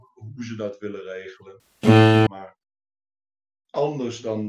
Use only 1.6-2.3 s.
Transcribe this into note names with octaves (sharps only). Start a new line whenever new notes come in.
A2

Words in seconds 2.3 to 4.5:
Maar anders dan,